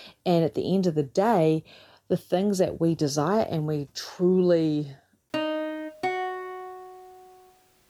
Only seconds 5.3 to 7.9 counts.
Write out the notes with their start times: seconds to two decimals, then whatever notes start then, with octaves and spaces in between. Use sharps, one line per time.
5.34 D#4
6.03 F#4